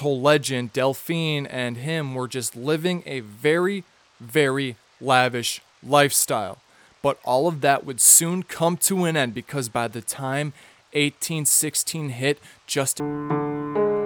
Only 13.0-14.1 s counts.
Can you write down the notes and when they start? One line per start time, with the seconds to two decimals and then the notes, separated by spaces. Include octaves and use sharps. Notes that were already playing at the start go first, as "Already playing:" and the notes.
Already playing: D3
13.30 D3
13.75 G#3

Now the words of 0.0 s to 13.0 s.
whole legend, Delphine and him were just living a very, very lavish lifestyle. But all of that would soon come to an end because by the time 1816 hit, just